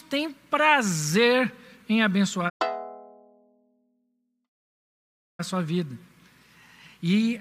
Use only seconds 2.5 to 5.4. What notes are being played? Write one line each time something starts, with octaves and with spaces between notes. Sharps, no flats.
G#3 B3 E5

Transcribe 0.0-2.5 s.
tem prazer em abençoar